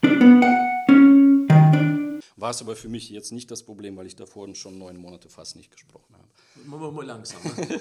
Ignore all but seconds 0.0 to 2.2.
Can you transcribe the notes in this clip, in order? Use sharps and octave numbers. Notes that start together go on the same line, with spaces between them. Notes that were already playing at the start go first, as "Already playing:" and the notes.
D4
B3
F#5
C#4
D#3
D4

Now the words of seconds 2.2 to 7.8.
War es aber für mich jetzt nicht das Problem, weil ich davor schon neun Monate fast nicht gesprochen habe. Mal, mal, mal langsamer.